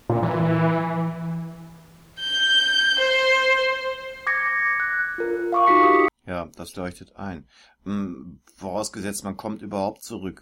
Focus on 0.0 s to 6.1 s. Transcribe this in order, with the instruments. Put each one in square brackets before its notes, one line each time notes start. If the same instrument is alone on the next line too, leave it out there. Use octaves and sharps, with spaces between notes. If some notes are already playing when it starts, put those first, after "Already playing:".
[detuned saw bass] A#2
E3
[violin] G6
C5
[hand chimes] D6 G#6 A#6 C#7
F#6
F4 A#4
F5 C#6 D6
D#4 F4 F#4 B6 C#7
G4 D#6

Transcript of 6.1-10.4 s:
Ja, das leuchtet ein. Hm, vorausgesetzt, man kommt überhaupt zurück.